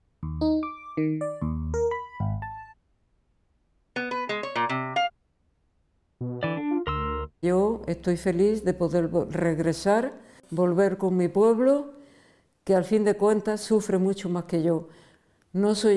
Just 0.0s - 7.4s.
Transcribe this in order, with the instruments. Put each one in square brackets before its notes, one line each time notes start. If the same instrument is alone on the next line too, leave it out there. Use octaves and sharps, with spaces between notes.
[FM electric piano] D#2
D#4
D6
D#3
D5
D#2
A#4
B5
G#1
A5
[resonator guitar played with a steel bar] B3
B4
G#3
C#5
A#2
C3
F5
[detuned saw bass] B2
[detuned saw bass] D3 [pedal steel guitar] E3 D5
[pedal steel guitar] D4
[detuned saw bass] F4
[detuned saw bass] D2 [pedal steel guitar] A#4 C6 E6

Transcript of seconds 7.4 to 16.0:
yo estoy feliz de poder regresar, volver con mi pueblo, que al fin de cuentas sufre mucho más que yo. No soy